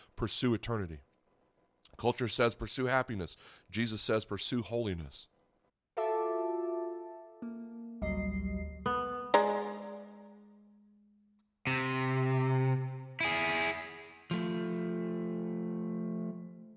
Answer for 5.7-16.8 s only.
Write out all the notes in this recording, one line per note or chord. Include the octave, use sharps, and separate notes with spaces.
F4 F#4 A4 E5 A5 D6
A#3
A1 D2 F#3 G3 D#5 C7
B3
G#3 D5 A#5
C3
E4 G#4
F3 A3